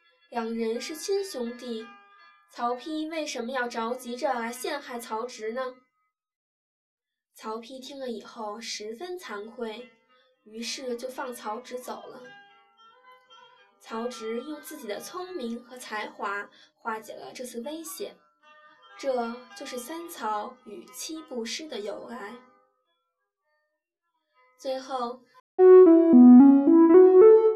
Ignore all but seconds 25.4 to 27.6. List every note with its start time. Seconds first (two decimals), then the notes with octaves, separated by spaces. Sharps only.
25.58 F#4
25.86 E4
26.13 B3
26.40 C#4
26.67 E4
26.89 E4
26.94 F#4
27.21 A4